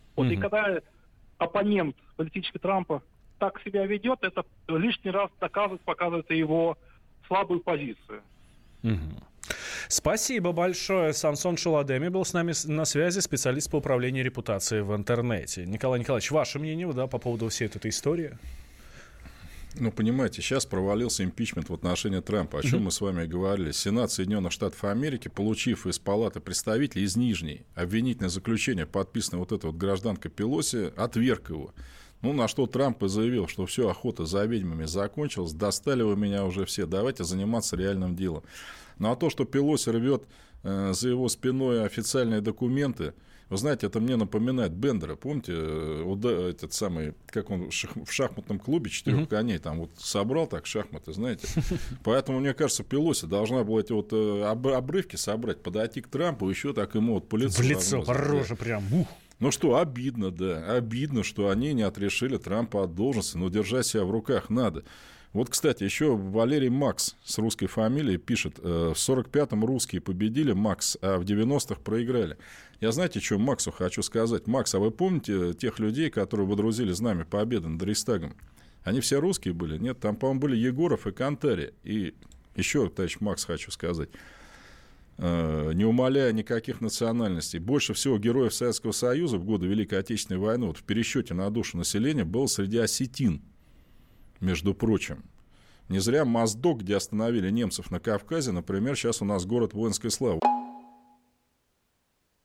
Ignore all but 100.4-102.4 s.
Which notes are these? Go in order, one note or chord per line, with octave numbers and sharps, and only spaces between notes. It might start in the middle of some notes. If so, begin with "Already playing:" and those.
B3 G#5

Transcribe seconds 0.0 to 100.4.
Вот и когда оппонент политический Трампа так себя ведет, это лишний раз доказывает, показывает его слабую позицию. Спасибо большое. Самсон Шаладеми был с нами на связи, специалист по управлению репутацией в интернете. Николай Николаевич, ваше мнение да, по поводу всей этой истории? Ну, понимаете, сейчас провалился импичмент в отношении Трампа, о чем мы с вами говорили. Сенат Соединенных Штатов Америки, получив из Палаты представителей из Нижней обвинительное заключение, подписанное вот этой вот гражданкой Пелоси, отверг его. Ну, на что Трамп и заявил, что все, охота за ведьмами закончилась, достали вы меня уже все, давайте заниматься реальным делом. Ну, а то, что Пелоси рвет э, за его спиной официальные документы, вы знаете, это мне напоминает Бендера, помните, э, этот самый, как он в шахматном клубе четырех угу. коней там вот собрал так шахматы, знаете. Поэтому, мне кажется, Пелоси должна была эти вот э, обрывки собрать, подойти к Трампу, еще так ему вот по лицу. В лицо, по роже прям. Ух. Ну что, обидно, да, обидно, что они не отрешили Трампа от должности, но держать себя в руках надо. Вот, кстати, еще Валерий Макс с русской фамилией пишет, э, в 45-м русские победили, Макс, а в 90-х проиграли. Я знаете, что Максу хочу сказать? Макс, а вы помните тех людей, которые водрузили знамя победы над Рейстагом? Они все русские были? Нет, там, по-моему, были Егоров и Кантари. И еще, товарищ Макс, хочу сказать не умаляя никаких национальностей. Больше всего героев Советского Союза в годы Великой Отечественной войны вот в пересчете на душу населения было среди осетин– между прочим. Не зря Моздок, где остановили немцев на Кавказе, например, сейчас у нас город воинской славы.